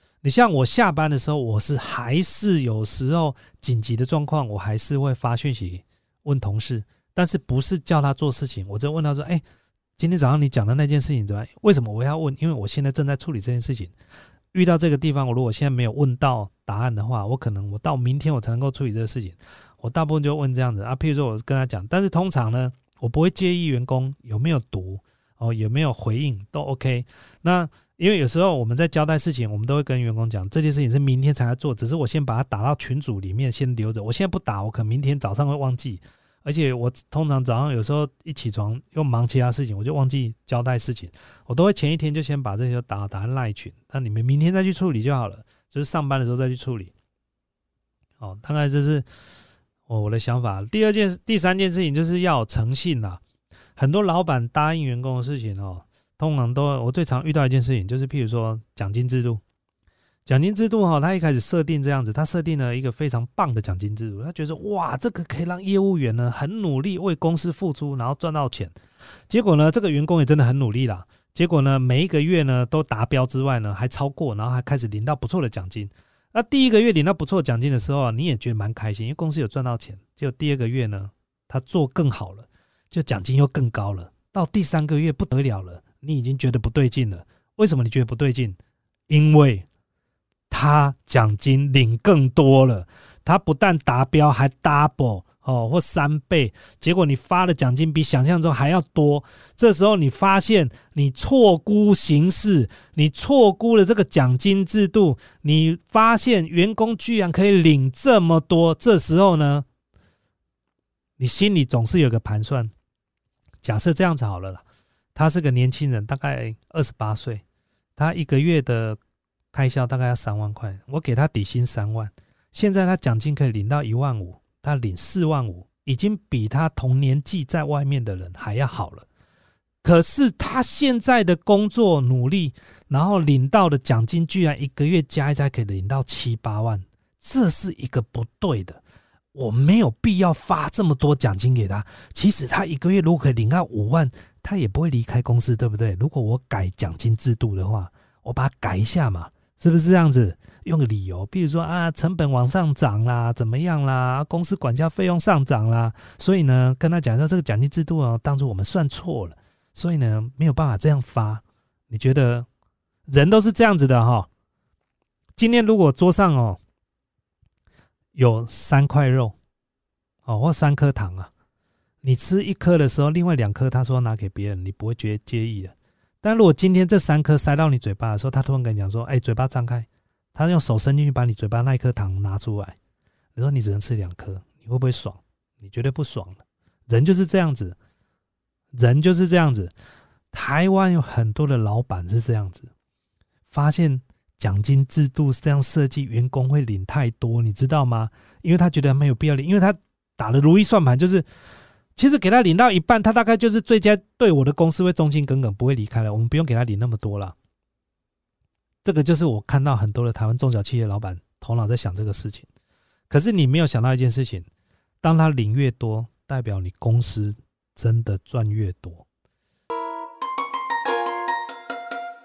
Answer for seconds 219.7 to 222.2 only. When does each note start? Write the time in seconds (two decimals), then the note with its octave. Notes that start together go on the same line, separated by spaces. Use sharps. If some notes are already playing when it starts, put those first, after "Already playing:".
Already playing: E4 A#4 C#5
220.22 C6
220.38 C#6
220.54 C6
220.70 A#5
220.85 F4 A#4 C#5 G#5
221.06 C6
221.28 A#5
221.49 F5
221.70 F5
221.91 F5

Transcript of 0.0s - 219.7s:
你像我下班的时候，我是还是有时候紧急的状况，我还是会发讯息问同事。但是不是叫他做事情？我就问他说：“哎，今天早上你讲的那件事情怎么？为什么我要问？因为我现在正在处理这件事情。遇到这个地方，我如果现在没有问到答案的话，我可能我到明天我才能够处理这个事情。我大部分就问这样子啊。譬如说，我跟他讲，但是通常呢，我不会介意员工有没有读 哦，有没有回应都 OK。那因为有时候我们在交代事情，我们都会跟员工讲，这件事情是明天才要做，只是我先把它打到群组里面先留着。我现在不打，我可能明天早上会忘记。”而且我通常早上有时候一起床又忙其他事情，我就忘记交代事情，我都会前一天就先把这些打打赖群，那你们明天再去处理就好了，就是上班的时候再去处理。哦，大概这是我我的想法。第二件、第三件事情就是要诚信啦。很多老板答应员工的事情哦，通常都我最常遇到一件事情，就是譬如说奖金制度。奖金制度哈，他一开始设定这样子，他设定了一个非常棒的奖金制度，他觉得哇，这个可以让业务员呢很努力为公司付出，然后赚到钱。结果呢，这个员工也真的很努力啦。结果呢，每一个月呢都达标之外呢，还超过，然后还开始领到不错的奖金。那第一个月领到不错奖金的时候啊，你也觉得蛮开心，因为公司有赚到钱。结果第二个月呢，他做更好了，就奖金又更高了。到第三个月不得了了，你已经觉得不对劲了。为什么你觉得不对劲？因为他奖金领更多了，他不但达标，还 double。哦，或三倍，结果你发的奖金比想象中还要多。这时候你发现你错估形势，你错估了这个奖金制度，你发现员工居然可以领这么多。这时候呢，你心里总是有个盘算。假设这样子好了啦，他是个年轻人，大概二十八岁，他一个月的开销大概要三万块，我给他底薪三万，现在他奖金可以领到一万五。他领四万五，已经比他同年纪在外面的人还要好了。可是他现在的工作努力，然后领到的奖金居然一个月加一加可以领到七八万，这是一个不对的。我没有必要发这么多奖金给他。其实他一个月如果可以领到五万，他也不会离开公司，对不对？如果我改奖金制度的话，我把它改一下嘛。是不是这样子？用个理由，比如说啊，成本往上涨啦，怎么样啦？公司管教费用上涨啦，所以呢，跟他讲说这个奖金制度啊，当初我们算错了，所以呢，没有办法这样发。你觉得人都是这样子的哈？今天如果桌上哦有三块肉哦，或三颗糖啊，你吃一颗的时候，另外两颗他说拿给别人，你不会觉得介意的。但如果今天这三颗塞到你嘴巴的时候，他突然跟你讲说：“哎，嘴巴张开。”他用手伸进去把你嘴巴那一颗糖拿出来，你说你只能吃两颗，你会不会爽？你绝对不爽。人就是这样子，人就是这样子。台湾有很多的老板是这样子，发现奖金制度是这样设计，员工会领太多，你知道吗？因为他觉得没有必要领，因为他打的如意算盘就是。其实给他领到一半，他大概就是最佳对我的公司会忠心耿耿，不会离开了。我们不用给他领那么多了。这个就是我看到很多的台湾中小企业老板头脑在想这个事情。可是你没有想到一件事情：当他领越多，代表你公司真的赚越多。